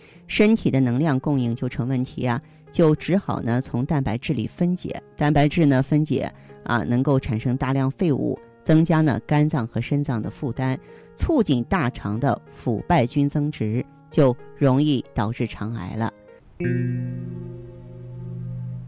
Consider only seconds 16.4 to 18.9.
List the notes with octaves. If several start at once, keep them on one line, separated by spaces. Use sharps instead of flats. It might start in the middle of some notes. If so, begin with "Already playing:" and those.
B2 F3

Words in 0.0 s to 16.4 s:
身体的能量供应就成问题啊，就只好呢从蛋白质里分解。蛋白质呢分解啊，能够产生大量废物，增加呢肝脏和肾脏的负担，促进大肠的腐败菌增殖，就容易导致肠癌了。